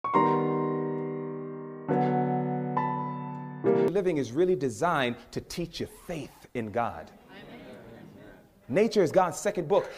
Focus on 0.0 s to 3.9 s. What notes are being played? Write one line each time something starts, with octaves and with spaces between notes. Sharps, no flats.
C#6
D#3 G3 B3 A#5 C6
D3 F#3 B3
A5 B5
C3 E3 G3 A#3